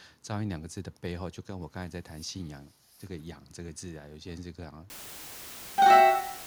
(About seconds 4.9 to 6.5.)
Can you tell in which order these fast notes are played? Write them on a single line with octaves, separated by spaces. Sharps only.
G5 F#5 F#4 E5